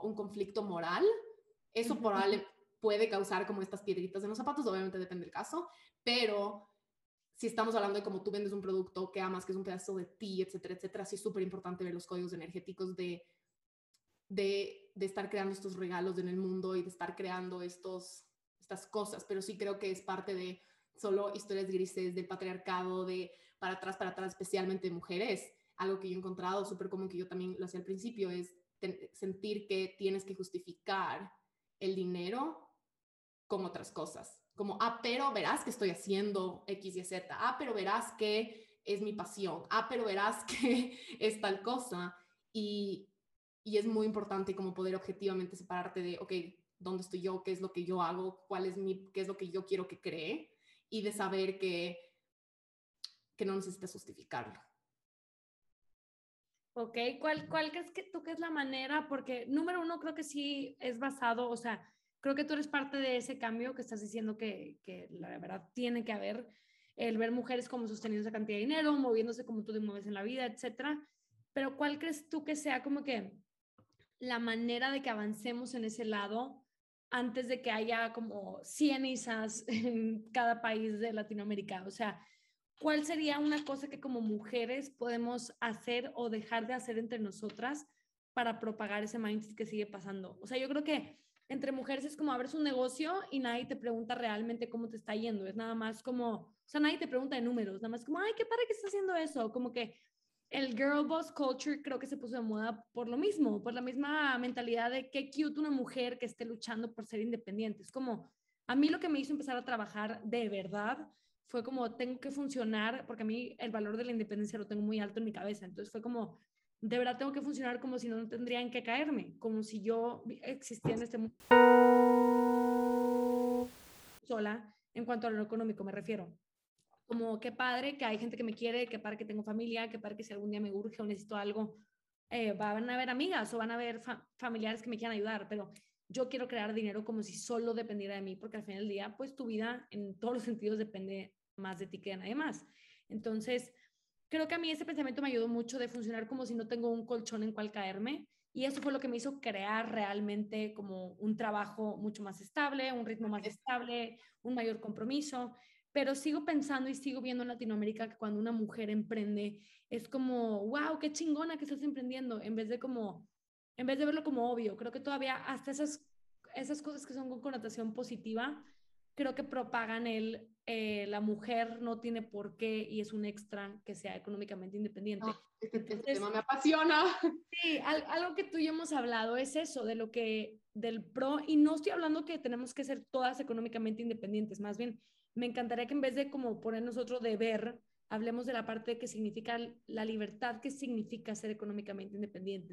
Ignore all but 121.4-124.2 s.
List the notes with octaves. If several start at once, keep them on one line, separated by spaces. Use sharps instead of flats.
B3 A#4 B4 F#5 A#5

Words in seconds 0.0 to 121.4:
un conflicto moral, eso por puede causar como estas piedritas en los zapatos, obviamente depende del caso, pero si estamos hablando de cómo tú vendes un producto que amas, que es un pedazo de ti, etcétera, etcétera, sí es súper importante ver los códigos energéticos de, de, estar creando estos regalos en el mundo y de estar creando estos, estas cosas, pero sí creo que es parte de solo historias grises del patriarcado, de para atrás, para atrás, especialmente mujeres. Algo que yo he encontrado súper común, que yo también lo hacía al principio, es sentir que tienes que justificar el dinero con otras cosas. Como, ah, pero verás que estoy haciendo X y Z. Ah, pero verás que es mi pasión. Ah, pero verás que es tal cosa. Y, y es muy importante como poder objetivamente separarte de, ok, ¿dónde estoy yo? ¿Qué es lo que yo hago? ¿Cuál es mi, qué es lo que yo quiero que cree? y de saber que, que no necesitas justificarlo. Ok, ¿cuál, cuál crees que tú que es la manera? Porque número uno creo que sí es basado, o sea, creo que tú eres parte de ese cambio que estás diciendo que, que la verdad tiene que haber, el ver mujeres como sosteniendo esa cantidad de dinero, moviéndose como tú te mueves en la vida, etcétera. Pero ¿cuál crees tú que sea como que la manera de que avancemos en ese lado antes de que haya como 100 ISAs en cada país de Latinoamérica? O sea, ¿cuál sería una cosa que como mujeres podemos hacer o dejar de hacer entre nosotras para propagar ese mindset que sigue pasando? O sea, yo creo que entre mujeres es como abres un negocio y nadie te pregunta realmente cómo te está yendo. Es nada más como, o sea, nadie te pregunta de números, nada más como, ay, qué padre que estás haciendo eso. Como que el girl boss culture creo que se puso de moda por lo mismo, por la misma mentalidad de qué cute una mujer que esté luchando por ser independiente. Es como, a mí lo que me hizo empezar a trabajar de verdad fue como, tengo que funcionar, porque a mí el valor de la independencia lo tengo muy alto en mi cabeza, entonces fue como, de verdad tengo que funcionar como si no, no tendrían que caerme, como si yo existía en este mundo